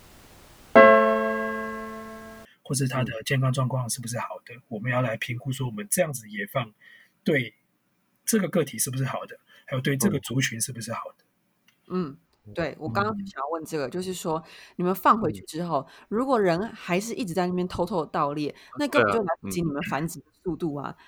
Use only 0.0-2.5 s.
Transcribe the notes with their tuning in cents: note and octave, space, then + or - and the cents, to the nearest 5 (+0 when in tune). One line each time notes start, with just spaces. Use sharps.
A3 +0 C#5 -45 E5 +20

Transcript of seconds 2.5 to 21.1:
或是它的健康状况是不是好的？我们要来评估说，我们这样子野放对这个个体是不是好的，还有对这个族群是不是好的？嗯，对我刚刚想要问这个，就是说你们放回去之后，如果人还是一直在那边偷偷的盗猎，那根本就来不及你们繁殖的速度啊。